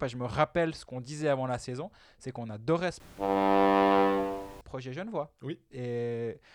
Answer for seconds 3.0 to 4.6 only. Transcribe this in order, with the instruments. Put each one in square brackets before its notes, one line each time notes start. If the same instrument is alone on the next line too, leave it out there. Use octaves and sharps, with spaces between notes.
[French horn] G2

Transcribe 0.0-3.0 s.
Parce que je me rappelle ce qu'on disait avant la saison, c'est qu'on adorait ce